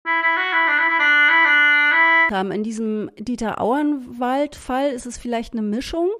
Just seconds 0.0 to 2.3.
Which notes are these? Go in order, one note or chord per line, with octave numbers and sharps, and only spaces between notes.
E4
E4
F#4
E4
D4
E4
E4
D4
E4
D4
E4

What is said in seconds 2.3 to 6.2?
haben. In diesem Dieter Auernwald-Fall ist es vielleicht eine Mischung.